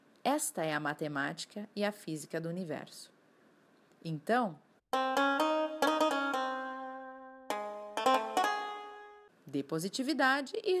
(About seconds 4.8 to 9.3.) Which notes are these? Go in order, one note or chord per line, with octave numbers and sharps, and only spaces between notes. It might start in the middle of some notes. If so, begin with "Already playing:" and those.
C4
C#4
D#4
C#4
D#4
D#4
C#4
C4
G#3
A3
C4
A3
F#4
G#4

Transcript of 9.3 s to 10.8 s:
dê positividade